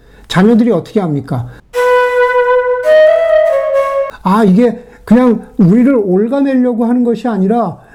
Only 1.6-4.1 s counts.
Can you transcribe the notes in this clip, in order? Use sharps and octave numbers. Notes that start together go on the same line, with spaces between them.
B4
D#5
E5
D#5
D#5
C#5
C#5